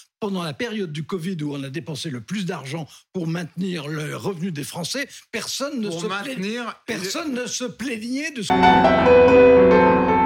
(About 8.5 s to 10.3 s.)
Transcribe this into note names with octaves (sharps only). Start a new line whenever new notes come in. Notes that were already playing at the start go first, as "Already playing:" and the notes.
Already playing: E2 C3 F#3 F#5 A5
F#5 A5
E2
E5 G5
E2
B4
C3 B4
F#3
A4 C5
E2
A4